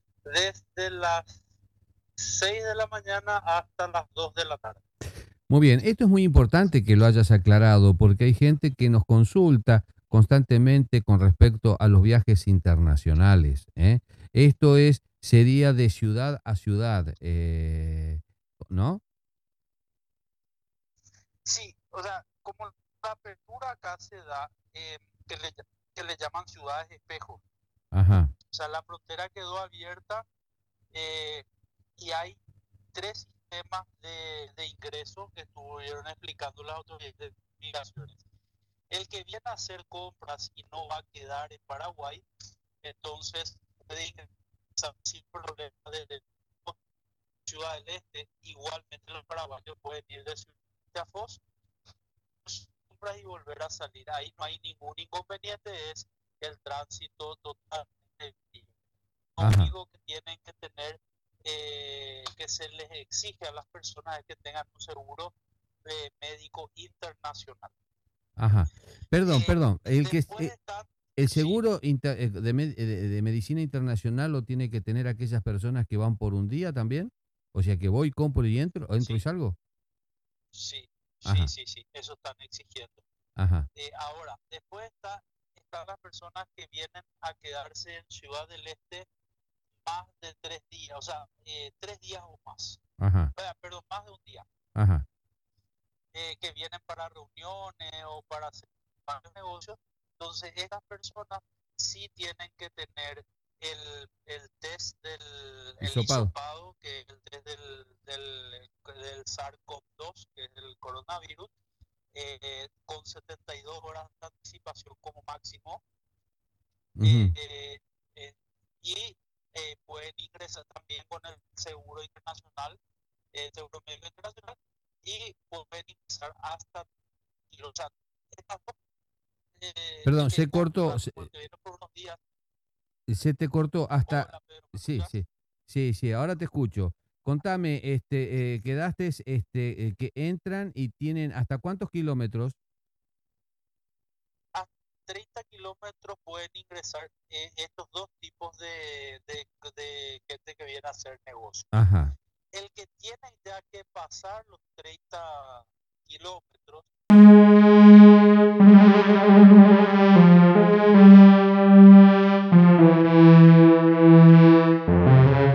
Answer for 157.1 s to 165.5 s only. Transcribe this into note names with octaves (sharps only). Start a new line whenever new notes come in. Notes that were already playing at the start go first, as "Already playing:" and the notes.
Already playing: G#3
G3
G#3
G3
G#3
G3
G#3
G3
G#3
G3
G#3
G3
G#3
G3
G#3
G3
G#3
G3
G#3
G3
F3
G#3
G3
F3
E3
E3
F2
C3
C#3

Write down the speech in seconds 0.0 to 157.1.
desde las 6 de la mañana hasta las 2 de la tarde. Muy bien, esto es muy importante que lo hayas aclarado porque hay gente que nos consulta constantemente con respecto a los viajes internacionales. ¿eh? Esto es, sería de ciudad a ciudad, eh, ¿no? Sí, o sea, como la apertura acá se da, eh, que, le, que le llaman ciudades espejo. Ajá. O sea, la frontera quedó abierta eh, y hay tres sistemas de, de ingreso que estuvieron explicando las autoridades de migraciones. El que viene a hacer compras y no va a quedar en Paraguay, entonces puede ingresar sin problema desde Ciudad del Este. Igualmente los paraguayos pueden ir de Ciudad a Foz, compras y volver a salir. Ahí no hay ningún inconveniente, es el tránsito totalmente libre. Lo único que tienen que tener, eh, que se les exige a las personas es que tengan un seguro de médico internacional. Ajá. Perdón, Eh, perdón. El que eh, el sí. seguro inter- de, med- de- de medicina internacional lo tiene que tener aquellas personas que van por un día también. O sea que voy, compro y entro, entro y salgo. Sí, Ajá. sí, sí, sí, eso están exigiendo. Ajá. Eh, ahora, después está, están las personas que vienen a quedarse en Ciudad del Este más de tres días, o sea, eh, tres días o más. Ajá. Perdón, más de un día. Ajá. eh, que vienen para reuniones o para hacer negocios. Entonces, estas personas sí tienen que tener el, el test del el Hisopado. hisopado, que es el test del, del, del SARS-CoV-2, que es el coronavirus, eh, con 72 horas de anticipación como máximo. Ujú. Eh, eh, eh, y eh, pueden ingresar también con el seguro internacional, el seguro médico internacional, y pueden ingresar hasta y, o sea, estas dos, Perdón, se cortó, se- por unos días. Se te cortó hasta... Hola, Pedro, ¿me Sí, sí, sí, sí, ahora te escucho. Contame, este, eh, quedaste, este, eh, que entran y tienen hasta cuántos kilómetros. 30 kilómetros pueden ingresar eh, estos dos tipos de, de, de gente que viene a hacer negocio. Ajá, el que tiene ya que pasar los 30 kilómetros